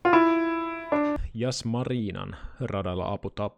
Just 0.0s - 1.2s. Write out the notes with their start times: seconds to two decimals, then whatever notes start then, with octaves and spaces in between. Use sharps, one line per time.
0.05 F4
0.13 E4
0.92 D4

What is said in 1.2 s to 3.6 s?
Jas Marinan radalla Abu